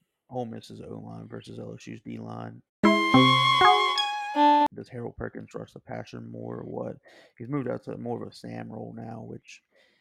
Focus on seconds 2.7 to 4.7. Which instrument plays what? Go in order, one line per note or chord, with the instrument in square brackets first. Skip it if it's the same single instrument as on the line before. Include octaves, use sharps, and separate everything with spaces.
[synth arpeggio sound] G#3 E4 [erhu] C6
[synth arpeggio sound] C3 C4 [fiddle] C#6
[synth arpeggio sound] F#4 G#4
[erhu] G#5 [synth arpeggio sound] G#6
[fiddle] D4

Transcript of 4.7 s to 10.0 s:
Does Harold Perkins rush the passer more or what? He's moved out to more of a Sam role now, which,